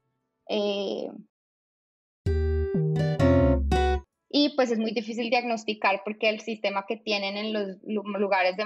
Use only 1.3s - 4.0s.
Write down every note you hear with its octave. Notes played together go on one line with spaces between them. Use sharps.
D#2 G4
D#3
B3 D5
F2 C3 C#4 F4
C#2
F#4 B4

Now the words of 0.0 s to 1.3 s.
Eh,